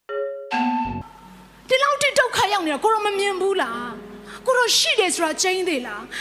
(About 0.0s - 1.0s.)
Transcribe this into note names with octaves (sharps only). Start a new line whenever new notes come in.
G#4 C#5
A#3 B3 F#5 A5
F#1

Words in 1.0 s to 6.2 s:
ဒီလောက်တိဒုက္ခရောက်နေတာကိုရောမမြင်ဘူးလား။ကိုရောရှိတယ်ဆိုတာကျင်းသေးလား